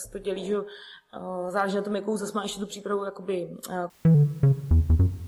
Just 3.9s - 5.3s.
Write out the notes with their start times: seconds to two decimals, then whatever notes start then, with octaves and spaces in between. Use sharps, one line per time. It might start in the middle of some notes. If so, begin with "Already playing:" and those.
4.05 E3
4.14 D3
4.43 C#3
4.71 E2
4.90 E2
4.99 F#2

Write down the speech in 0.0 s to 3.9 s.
se to dělí, že eh, záleží na tom, jakou zase má ještě tu přípravu jakoby eh,